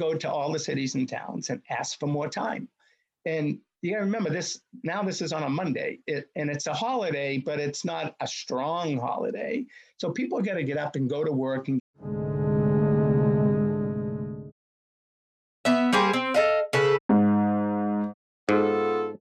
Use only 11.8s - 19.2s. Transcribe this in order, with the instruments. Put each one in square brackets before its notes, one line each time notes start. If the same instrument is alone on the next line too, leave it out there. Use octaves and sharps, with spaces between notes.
[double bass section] C2 G#2 D3 G#3 A3
[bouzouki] B3 E5
G3 A#3 G#4 C5
C4
A4 D#5 F5
C#3 A4 B4
[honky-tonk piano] G#2
[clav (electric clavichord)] G#2 [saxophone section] B3 F4 A4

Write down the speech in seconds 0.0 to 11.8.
go to all the cities and towns and ask for more time. And you got to remember this now this is on a monday it, and it's a holiday but it's not a strong holiday so people got to get up and go to work and